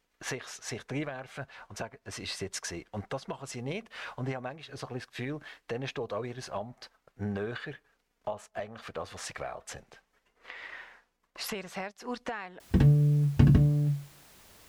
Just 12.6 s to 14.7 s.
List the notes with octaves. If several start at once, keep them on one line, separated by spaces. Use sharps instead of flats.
E3
D3
D3
C#3
D3